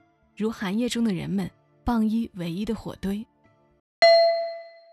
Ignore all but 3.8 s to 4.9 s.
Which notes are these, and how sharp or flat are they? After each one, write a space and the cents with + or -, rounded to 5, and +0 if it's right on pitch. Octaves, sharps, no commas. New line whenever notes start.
E5 +30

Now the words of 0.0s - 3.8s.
如寒夜中的人们傍依唯一的火堆。